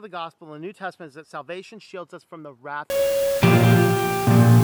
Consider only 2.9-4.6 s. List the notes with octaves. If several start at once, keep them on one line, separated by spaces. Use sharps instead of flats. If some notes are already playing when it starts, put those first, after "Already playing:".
Already playing: C#5
A#2 F3 G4
F4
G4
A#2 F3